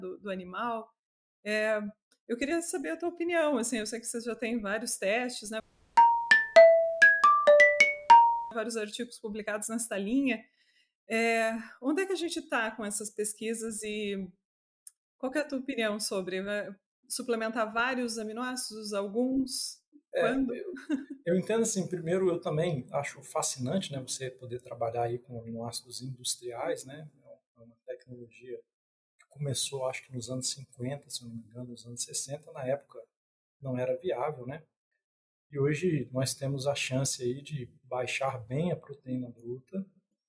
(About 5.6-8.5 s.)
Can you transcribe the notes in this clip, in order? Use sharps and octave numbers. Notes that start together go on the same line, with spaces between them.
A#5
A6
E5
G#6
D6
D5
B6
C#7
A#5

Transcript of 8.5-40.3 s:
Vários artigos publicados nesta linha. É, onde é que a gente está com essas pesquisas e qual é a tua opinião sobre né? suplementar vários aminoácidos, alguns? É, quando? Eu, eu, entendo assim, primeiro eu também acho fascinante, né, você poder trabalhar aí com aminoácidos industriais, né, é uma tecnologia começou acho que nos anos 50, se não me engano, nos anos 60, na época não era viável, né, e hoje nós temos a chance aí de baixar bem a proteína bruta